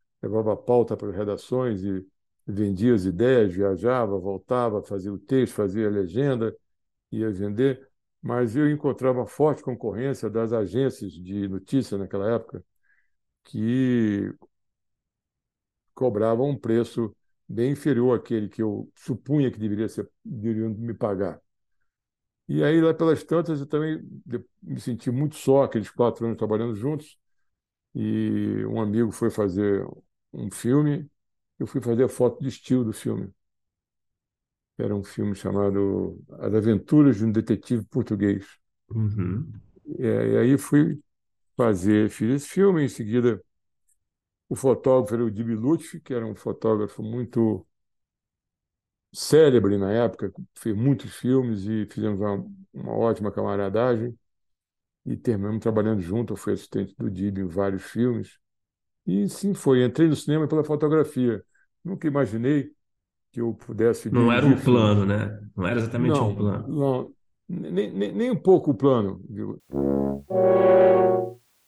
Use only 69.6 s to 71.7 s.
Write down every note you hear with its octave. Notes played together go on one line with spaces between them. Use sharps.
C#2
A#2 G3 F#4 C#5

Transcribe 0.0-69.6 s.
levava pauta para redações e vendia as ideias, viajava, voltava, fazia o texto, fazia a legenda, ia vender. Mas eu encontrava forte concorrência das agências de notícia naquela época, que cobravam um preço bem inferior àquele que eu supunha que deveria ser, deveriam me pagar. E aí, lá pelas tantas, eu também me senti muito só, aqueles quatro anos trabalhando juntos. E um amigo foi fazer um filme, eu fui fazer a foto de estilo do filme. Era um filme chamado As Aventuras de um Detetive Português. Uhum. E, e aí fui fazer, fiz esse filme, em seguida o fotógrafo era o Dib Lutfi, que era um fotógrafo muito célebre na época, fez muitos filmes e fizemos uma, uma ótima camaradagem. E terminamos trabalhando junto. Eu fui assistente do Dib em vários filmes. E sim, foi. Entrei no cinema pela fotografia. Nunca imaginei que eu pudesse. Não era um plano, né? Não era exatamente não, um plano. Não, nem, nem, nem um pouco o plano.